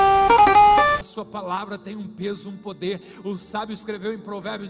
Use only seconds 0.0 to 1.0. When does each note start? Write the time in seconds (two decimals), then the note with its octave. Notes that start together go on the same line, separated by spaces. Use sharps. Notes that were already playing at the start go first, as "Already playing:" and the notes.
Already playing: G4
0.30 A#4
0.38 G#4
0.47 G4
0.55 G#4
0.77 D5